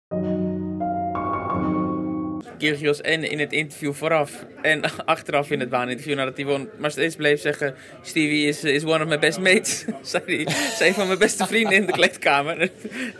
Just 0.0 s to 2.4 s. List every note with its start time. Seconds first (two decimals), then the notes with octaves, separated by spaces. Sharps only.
0.11 F#2 D#3 F#3 D#5
0.80 F5
1.15 C#6
1.33 C#6
1.50 F2 D#3 F#3 C#6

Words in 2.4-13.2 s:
Kyrgios en in het interview vooraf en achteraf in het baaninterview nadat hij won, maar steeds bleef zeggen, Stevie is, is one of my best mates. zei hij, is een van mijn beste vrienden in de kleedkamer.